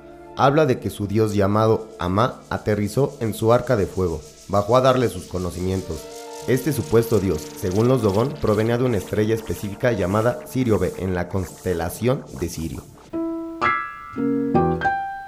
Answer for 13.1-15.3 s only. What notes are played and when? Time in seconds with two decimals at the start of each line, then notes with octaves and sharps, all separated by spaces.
13.13 E4
13.62 D6 E6 F6 G#6 B6 C7
14.16 C#3 A#3
14.54 E2 F#4 G5 D6
14.81 G5 G6